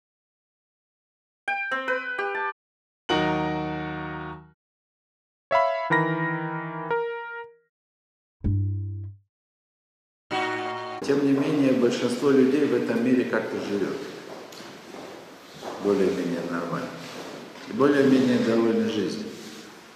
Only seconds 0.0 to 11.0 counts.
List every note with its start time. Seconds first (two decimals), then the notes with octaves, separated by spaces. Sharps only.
1.48 G5
1.71 C4
1.88 B4
2.18 G4
2.35 A5
3.09 D#2 F#3 D#4 F#4 A#4 F#7
5.51 C#5 E5 F5 B5
5.90 D#3 E3 A#4 B5 A#6
6.91 A#4
8.44 G2 E4
10.31 A2 D#4 F#4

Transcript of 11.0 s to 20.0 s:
тем не менее, большинство людей в этом мире как-то живет более-менее нормально. И более-менее довольны жизнью.